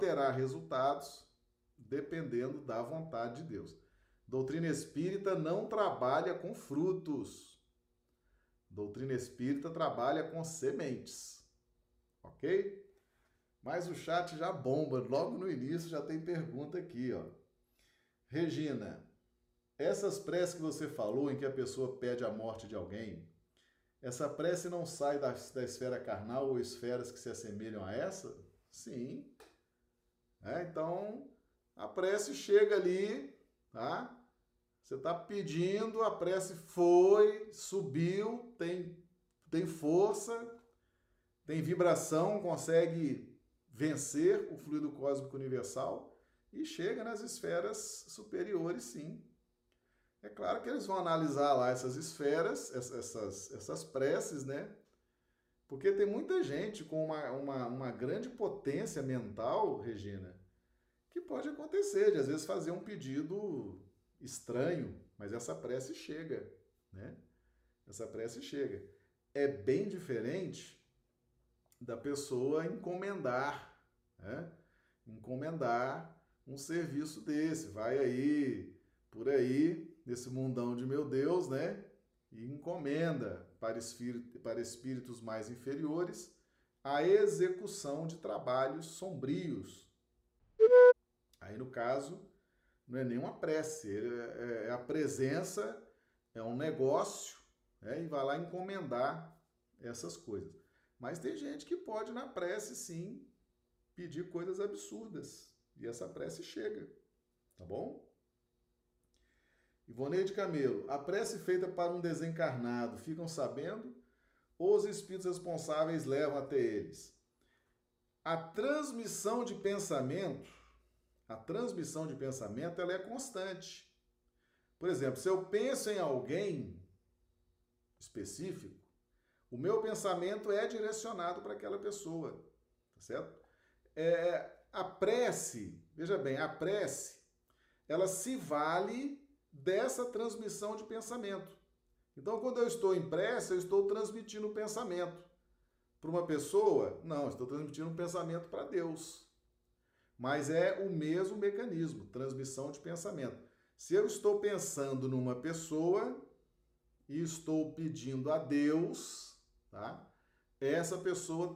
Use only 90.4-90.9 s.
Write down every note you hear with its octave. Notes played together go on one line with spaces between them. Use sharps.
A4
B4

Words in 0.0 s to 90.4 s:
terá resultados dependendo da vontade de Deus. Doutrina espírita não trabalha com frutos. Doutrina espírita trabalha com sementes. Ok? Mas o chat já bomba, logo no início já tem pergunta aqui, ó. Regina, essas preces que você falou em que a pessoa pede a morte de alguém, essa prece não sai da, da esfera carnal ou esferas que se assemelham a essa? Sim. É, então, a prece chega ali, tá? Você está pedindo, a prece foi, subiu, tem, tem força, tem vibração, consegue vencer o fluido cósmico universal e chega nas esferas superiores, sim. É claro que eles vão analisar lá essas esferas, essas, essas preces, né? Porque tem muita gente com uma, uma, uma grande potência mental, Regina, que pode acontecer de às vezes fazer um pedido estranho, mas essa prece chega, né? Essa prece chega. É bem diferente da pessoa encomendar, né? encomendar um serviço desse. Vai aí, por aí, nesse mundão de meu Deus, né? E encomenda para, espírito, para espíritos mais inferiores a execução de trabalhos sombrios.